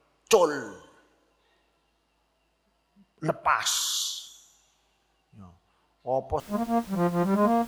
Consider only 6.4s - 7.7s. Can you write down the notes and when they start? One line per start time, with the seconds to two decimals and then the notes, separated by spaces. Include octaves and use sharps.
6.50 G#3
6.55 A#3
6.67 A#3
6.89 G3
6.95 F3
7.11 F3
7.22 G3
7.34 G#3
7.44 A#3